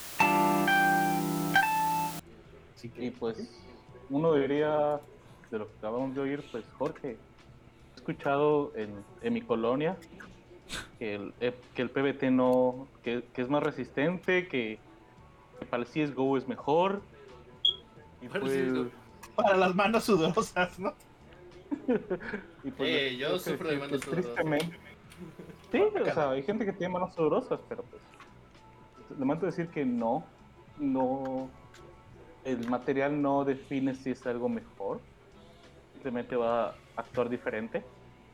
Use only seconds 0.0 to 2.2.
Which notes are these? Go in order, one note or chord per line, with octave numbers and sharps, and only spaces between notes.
E3 G3 D4 F4 A5
G5
G5
A5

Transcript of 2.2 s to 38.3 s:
Así que, Y pues uno diría, de lo que acabamos de oír, pues Jorge, he escuchado en, en mi colonia que el, eh, que el PBT no, que, que es más resistente, que, que para el CSGO es mejor. Y Para el pues, para las manos sudorosas, ¿no? y pues, Eh, yo sufro de manos sudorosas. Tristemente, Sí, o sea, hay gente que tiene manos sudorosas, pero pues. Lamento decir que no. No. El material no define si es algo mejor. Simplemente va a actuar diferente.